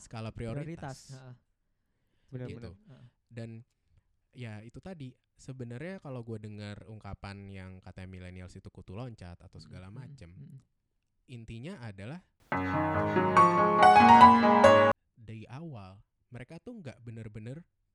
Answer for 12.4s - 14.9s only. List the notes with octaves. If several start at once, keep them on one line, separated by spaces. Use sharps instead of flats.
F#2
D#3
G#2
F#3
F3 C#6
G#3
G#3 F#5
A#2 G#5
A#5
A#2 B5
G#3
G#2 C#5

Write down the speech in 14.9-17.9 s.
dari awal mereka tuh nggak bener-bener